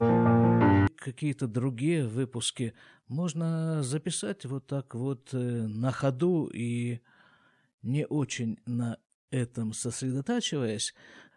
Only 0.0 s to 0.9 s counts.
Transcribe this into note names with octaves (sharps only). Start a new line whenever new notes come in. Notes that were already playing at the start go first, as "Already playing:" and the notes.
Already playing: A#2 A#3
F3
A#2
F3
G2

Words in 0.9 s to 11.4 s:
какие-то другие выпуски можно записать вот так вот э, на ходу и не очень на этом сосредотачиваясь,